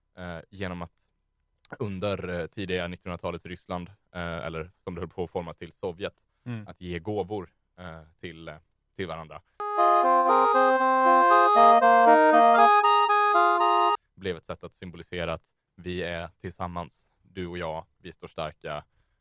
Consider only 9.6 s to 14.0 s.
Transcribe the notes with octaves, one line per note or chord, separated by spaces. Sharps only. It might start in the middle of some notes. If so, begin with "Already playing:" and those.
Already playing: G#4
F4 D#5
C4 C5
G#4 A#4
C4 C5
C4
F4
G#4
A#3 D#5
A#3 C5
D#4 A#4
A#3 D#5
F5
G#4 G#5
G#4 A#5
G#4 G#5
F4 F5
G#4 A#5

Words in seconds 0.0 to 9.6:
eh, genom att under eh, tidiga 1900-talets Ryssland, eh, eller som det höll på att formas till Sovjet, Mm. att ge gåvor eh, till, eh, till varandra